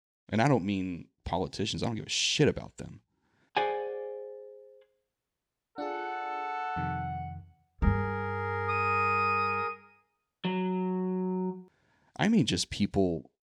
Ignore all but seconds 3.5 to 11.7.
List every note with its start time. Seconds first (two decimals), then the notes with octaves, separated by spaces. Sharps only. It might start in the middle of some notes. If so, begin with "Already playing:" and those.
3.57 G#4 C5 D5 F#5 G#5
5.78 D4 F4 G#4 A4 F#5
6.76 F2 C3 D#3
7.82 G2 G3 G#4 A#4
8.69 D#6
10.45 F#3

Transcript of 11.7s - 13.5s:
I mean just people